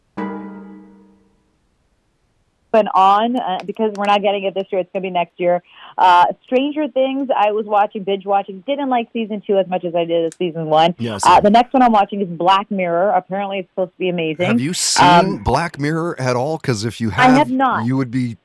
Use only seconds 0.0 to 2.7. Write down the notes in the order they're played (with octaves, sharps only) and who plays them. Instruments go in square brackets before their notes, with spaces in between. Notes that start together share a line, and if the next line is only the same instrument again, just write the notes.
[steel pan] G3 A3 D#4 G#4 A#4 B5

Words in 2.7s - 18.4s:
and on uh, because we're not getting it this year. It's going to be next year. Uh, Stranger Things, I was watching, binge watching. Didn't like season two as much as I did season one. Yeah, uh, the next one I'm watching is Black Mirror. Apparently, it's supposed to be amazing. Have you seen Um, Black Mirror at all? Because if you have, I have not. you would be